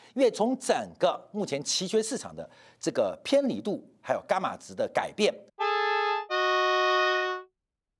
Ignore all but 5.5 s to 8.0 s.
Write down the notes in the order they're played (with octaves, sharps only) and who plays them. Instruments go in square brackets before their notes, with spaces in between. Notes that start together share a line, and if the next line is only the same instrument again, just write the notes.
[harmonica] G#4 A4 A5
F#4 D#5